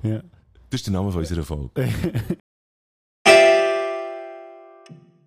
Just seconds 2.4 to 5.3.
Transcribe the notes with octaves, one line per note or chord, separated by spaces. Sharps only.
F4 G4 C5 D5 E5